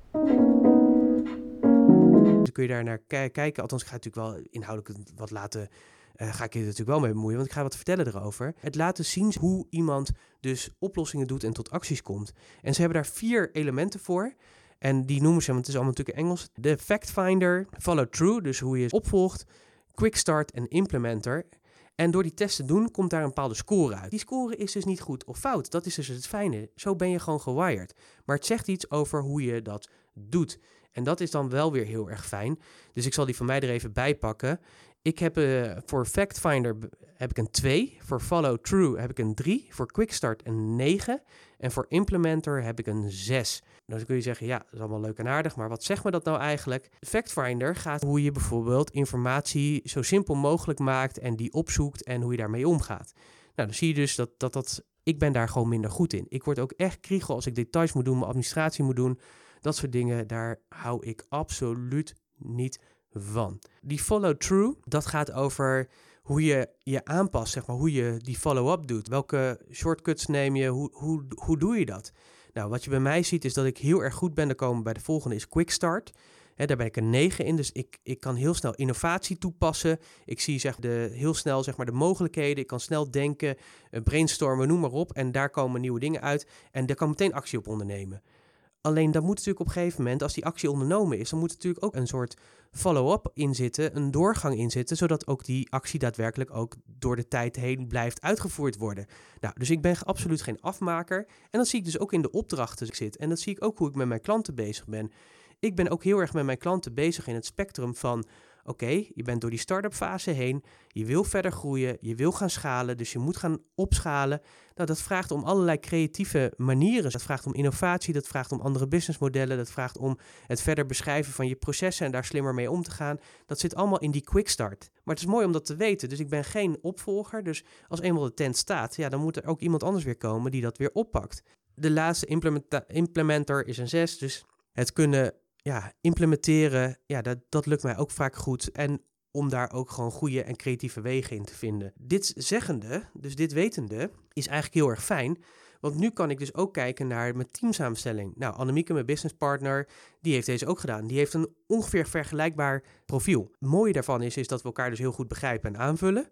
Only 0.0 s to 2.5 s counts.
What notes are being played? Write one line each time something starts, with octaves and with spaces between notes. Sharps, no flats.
D#4
C#4
B3
A#3 C#4
B3 D#4
A#3 C#4
D#3 F#3
A#3
E3 G#3